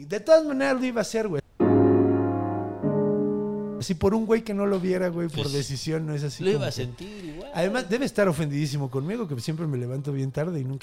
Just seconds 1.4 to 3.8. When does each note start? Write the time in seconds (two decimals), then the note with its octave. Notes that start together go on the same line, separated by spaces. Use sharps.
1.60 G#2 F#3 C#4 F4 G#4
2.82 D3 G#3 D4